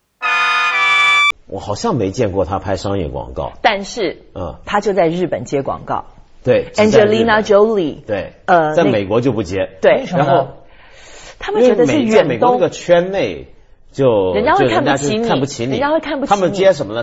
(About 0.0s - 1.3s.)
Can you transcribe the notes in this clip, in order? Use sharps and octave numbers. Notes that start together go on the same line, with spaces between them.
B3 D4 F4 D#6
B3 E4 G4 D6